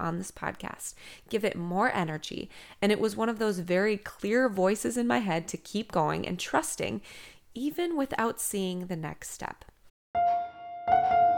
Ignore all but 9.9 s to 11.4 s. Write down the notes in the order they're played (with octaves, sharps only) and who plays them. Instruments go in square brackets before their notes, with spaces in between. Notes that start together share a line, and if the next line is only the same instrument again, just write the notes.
[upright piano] F5
F5
F#5
F5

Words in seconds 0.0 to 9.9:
on this podcast, give it more energy. And it was one of those very clear voices in my head to keep going and trusting, even without seeing the next step.